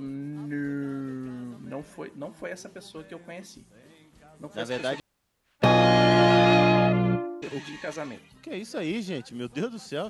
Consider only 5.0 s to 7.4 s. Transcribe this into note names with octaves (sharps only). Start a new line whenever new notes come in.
B1 D4 F4 D#5 G#5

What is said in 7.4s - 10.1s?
pessoa que eu pedi em casamento. Que é isso aí, gente? Meu Deus do céu.